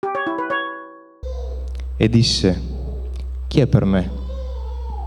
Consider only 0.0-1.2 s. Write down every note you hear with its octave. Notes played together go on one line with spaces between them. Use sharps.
G4
C#5
E4
B4
C#5